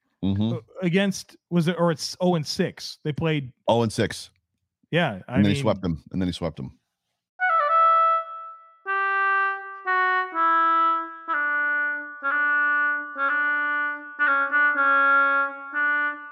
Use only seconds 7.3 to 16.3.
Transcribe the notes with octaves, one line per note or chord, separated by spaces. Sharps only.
F#5
E5
D5
E5
G4
F#4
E4
E4
D4
C#4
D4
C#4
D4
D4
C#4
D4
C#4
D4